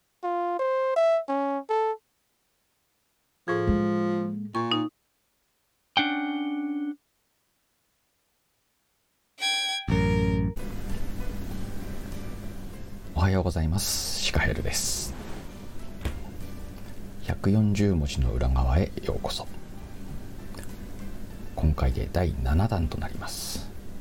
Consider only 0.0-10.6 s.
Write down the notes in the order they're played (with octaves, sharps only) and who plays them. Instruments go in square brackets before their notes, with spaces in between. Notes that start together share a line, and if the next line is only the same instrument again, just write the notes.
[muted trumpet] F4
C5
E5
C#4
A4
[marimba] A2 G#4 [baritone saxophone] F3
[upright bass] G#3 A#3
[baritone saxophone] A#2 [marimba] C#6
[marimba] D#4
[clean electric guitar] C#4 D4 F#5 G5
[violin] G5 G#6
[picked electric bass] A1 F#2 [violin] A#4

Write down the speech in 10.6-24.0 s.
おはようございます。シカヘルです。140文字の裏側へようこそ。今回で第7弾となります。